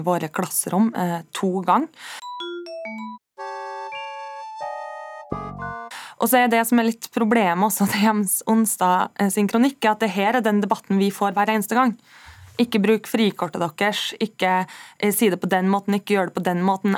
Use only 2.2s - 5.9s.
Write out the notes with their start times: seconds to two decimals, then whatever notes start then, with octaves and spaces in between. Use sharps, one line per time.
2.22 B5
2.40 F4
2.66 E5
2.85 A3
2.98 B5
3.38 G4 C#5 A5
3.92 C#5 D7 F7
4.61 D5 D#5 F#5 G#5
5.32 F#1 A3 G#4 D6
5.59 A#3 C6 F#6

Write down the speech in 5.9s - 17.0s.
Og så er Det som er litt problemet også til Jens Onsdag eh, sin kronikk, at det her er den debatten vi får hver eneste gang. Ikke bruk frikortet deres, ikke eh, si det på den måten, ikke gjør det på den måten.